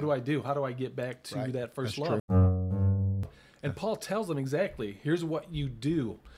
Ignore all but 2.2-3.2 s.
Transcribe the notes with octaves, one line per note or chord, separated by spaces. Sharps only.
F#2
G2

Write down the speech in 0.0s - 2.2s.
do I do? How do I get back to right. that first That's love?